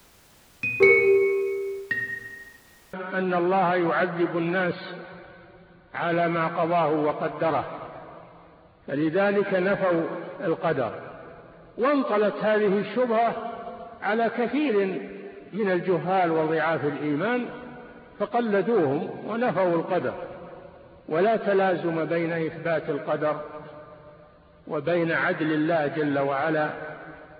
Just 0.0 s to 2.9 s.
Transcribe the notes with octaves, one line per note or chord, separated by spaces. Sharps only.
D#7
G4 A#4 C#7
A#6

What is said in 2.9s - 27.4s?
أن الله يعذب الناس على ما قضاه وقدره. فلذلك نفوا القدر وانقلت هذه الشبهة على كثير من الجهال وضعاف الإيمان فقلدوهم ونفوا القدر. ولا تلازم بين إثبات القدر وبين عدل الله جل وعلا